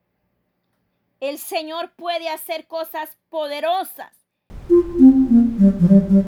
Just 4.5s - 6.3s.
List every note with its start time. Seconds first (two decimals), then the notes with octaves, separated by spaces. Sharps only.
4.70 F4
4.99 C4
5.29 A#3
5.58 G3
5.80 F3
5.89 G3
6.10 G3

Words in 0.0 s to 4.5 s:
El Señor puede hacer cosas poderosas.